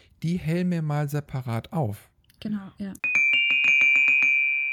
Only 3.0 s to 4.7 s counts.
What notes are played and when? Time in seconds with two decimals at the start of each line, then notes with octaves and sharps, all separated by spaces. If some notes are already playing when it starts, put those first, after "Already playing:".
3.04 D#7
3.15 D7
3.33 F7
3.50 D#7
3.64 D#7
3.68 D7
3.81 D7
3.96 D#7
4.08 D#7
4.22 D7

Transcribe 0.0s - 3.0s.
die hell mir mal separat auf. Genau, ja.